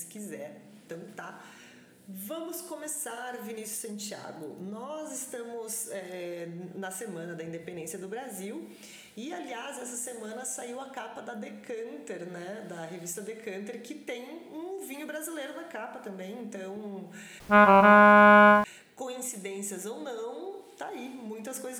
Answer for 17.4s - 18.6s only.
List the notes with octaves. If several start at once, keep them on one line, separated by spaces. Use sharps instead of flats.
G#3
G3
G#3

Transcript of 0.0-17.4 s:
quiser. Então tá. Vamos começar, Vinícius Santiago. Nós estamos é, na Semana da Independência do Brasil e, aliás, essa semana saiu a capa da Decanter, né? Da revista Decanter, que tem um vinho brasileiro na capa também. Então,